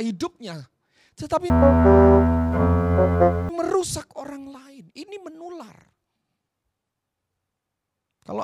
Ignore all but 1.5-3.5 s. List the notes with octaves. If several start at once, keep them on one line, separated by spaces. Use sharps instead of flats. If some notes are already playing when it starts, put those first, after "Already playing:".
Already playing: E2
C#4
G3
F2
F#3
F3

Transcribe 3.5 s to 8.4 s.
merusak orang lain. Ini menular. Kalau